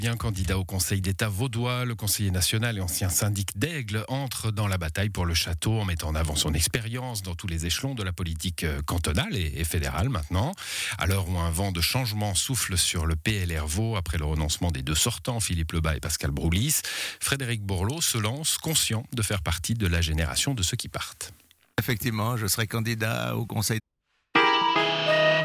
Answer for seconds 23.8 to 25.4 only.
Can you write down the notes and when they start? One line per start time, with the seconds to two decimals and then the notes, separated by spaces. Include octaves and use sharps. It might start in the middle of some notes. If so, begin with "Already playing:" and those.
24.36 E4 G4 G#4 A#4 A#5
24.76 D#3 G#4 E5 G#5
25.05 D#5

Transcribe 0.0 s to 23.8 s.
bien candidat au Conseil d'État vaudois. Le conseiller national et ancien syndic d'Aigle entre dans la bataille pour le château en mettant en avant son expérience dans tous les échelons de la politique euh, cantonale et, fédérale maintenant. À l'heure où un vent de changement souffle sur le PLR Vaud après le renoncement des deux sortants, Philippe Lebas et Pascal Broulis, Frédéric Borloo se lance conscient de faire partie de la génération de ceux qui partent. Effectivement, je serai candidat au Conseil